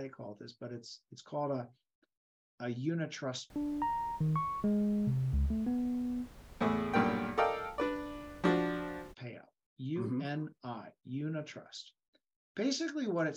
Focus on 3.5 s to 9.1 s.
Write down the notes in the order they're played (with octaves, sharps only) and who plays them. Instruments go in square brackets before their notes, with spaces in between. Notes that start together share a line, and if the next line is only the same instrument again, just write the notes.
[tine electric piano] D4
A#5
D#3
C#6
G#3
C3
C#2
A3
B3
[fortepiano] E2 A2 A3 G#4
B1 G2 A#2 A#4 G5
A4 A#4 D5 D#5 F5 G5
D4 B4 D5
F3 D4 F#4